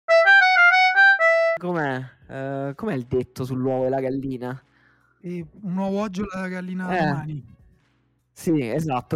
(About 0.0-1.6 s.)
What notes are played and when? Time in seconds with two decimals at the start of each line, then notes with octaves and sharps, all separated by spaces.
0.10 E5
0.26 G5
0.41 F#5
0.57 F5
0.72 F#5
0.96 G5
1.20 E5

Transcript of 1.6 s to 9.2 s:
Com'è? Uh, com'è il detto sull'uovo e la gallina? E un nuovo oggio alla gallina eh. domani. Sì, esatto.